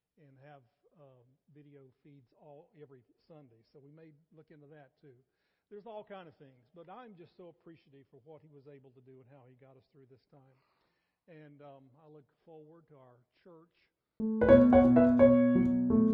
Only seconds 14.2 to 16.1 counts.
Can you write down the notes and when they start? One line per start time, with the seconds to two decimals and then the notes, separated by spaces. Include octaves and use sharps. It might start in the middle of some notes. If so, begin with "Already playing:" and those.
Already playing: A3
14.41 B4
14.49 B2 C#5
14.73 C#5 F#5
14.85 B2
14.96 B4 E5
15.19 B2 C#5
15.55 F#3
15.90 A3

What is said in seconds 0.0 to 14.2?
and have um, video feeds all every Sunday. So we may look into that too. There's all kind of things, but I'm just so appreciative for what he was able to do and how he got us through this time. And um, I look forward to our church